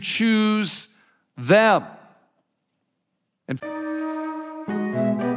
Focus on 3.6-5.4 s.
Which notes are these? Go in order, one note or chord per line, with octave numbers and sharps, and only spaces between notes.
D#4 D5
G#3 F#4 D#5
B2 G#3 E5
B3 G4 D5 D#5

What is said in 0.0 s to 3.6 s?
choose them? And